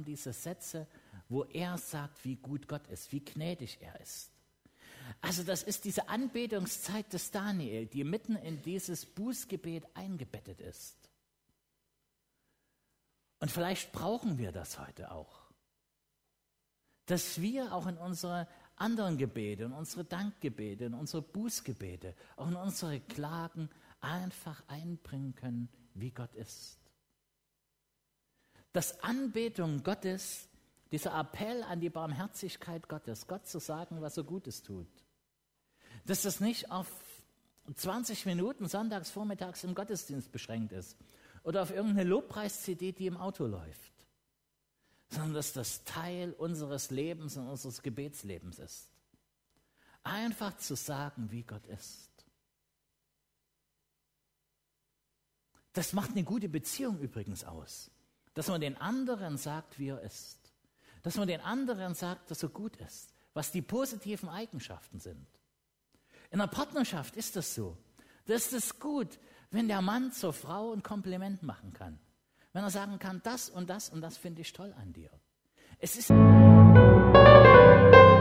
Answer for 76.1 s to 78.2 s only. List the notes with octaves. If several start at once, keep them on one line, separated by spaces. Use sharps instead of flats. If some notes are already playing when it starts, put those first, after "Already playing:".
Already playing: G#1 G2 E3 A3 C#4
C2 A#2 F#3 B4
C#5
D5
C#5
C5
G2 E3 G3 C4 B4
C5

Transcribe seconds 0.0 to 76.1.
diese Sätze, wo er sagt, wie gut Gott ist, wie gnädig er ist. Also das ist diese Anbetungszeit des Daniel, die mitten in dieses Bußgebet eingebettet ist. Und vielleicht brauchen wir das heute auch dass wir auch in unsere anderen Gebete, in unsere Dankgebete, in unsere Bußgebete, auch in unsere Klagen einfach einbringen können, wie Gott ist. Dass Anbetung Gottes, dieser Appell an die Barmherzigkeit Gottes, Gott zu sagen, was er Gutes tut, dass das nicht auf 20 Minuten sonntags vormittags im Gottesdienst beschränkt ist oder auf irgendeine Lobpreis-CD, die im Auto läuft, sondern dass das Teil unseres Lebens und unseres Gebetslebens ist. Einfach zu sagen, wie Gott ist. Das macht eine gute Beziehung übrigens aus. Dass man den anderen sagt, wie er ist. Dass man den anderen sagt, dass er gut ist. Was die positiven Eigenschaften sind. In einer Partnerschaft ist das so. Das ist gut, wenn der Mann zur Frau ein Kompliment machen kann. Wenn er sagen kann, das und das und das finde ich toll an dir. Es ist